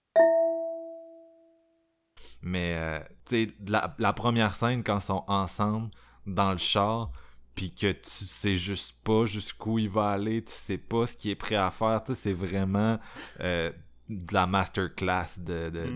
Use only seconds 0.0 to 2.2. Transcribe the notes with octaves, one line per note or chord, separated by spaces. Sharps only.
E4 E5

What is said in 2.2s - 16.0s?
Mais, euh, tu sais, la, la première scène, quand ils sont ensemble dans le char, puis que tu sais juste pas jusqu'où il va aller, tu sais pas ce qu'il est prêt à faire, tu sais, c'est vraiment euh, de la masterclass de, de, Mm.